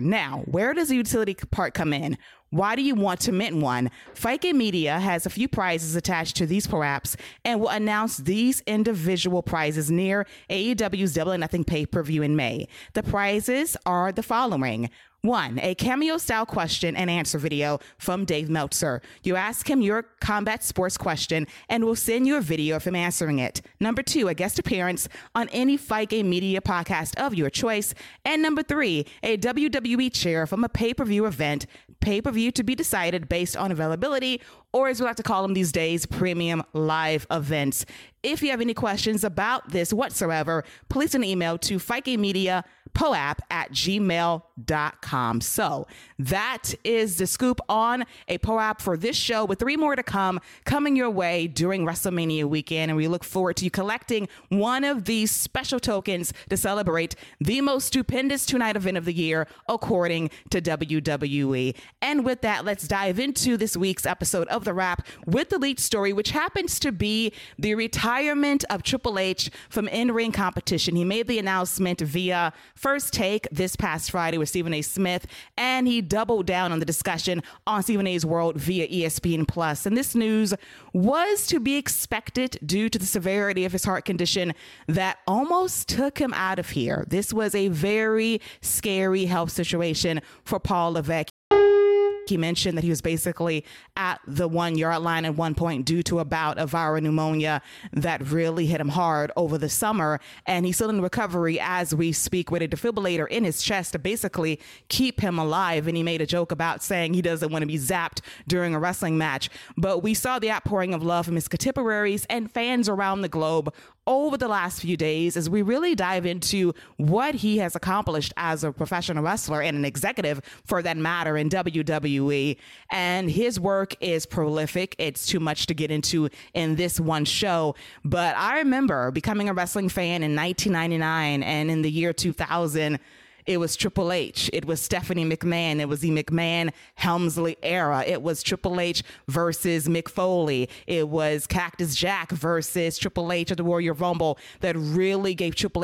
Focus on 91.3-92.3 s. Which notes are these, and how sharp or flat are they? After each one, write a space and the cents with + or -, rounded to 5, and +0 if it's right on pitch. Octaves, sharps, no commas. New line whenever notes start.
G#4 -40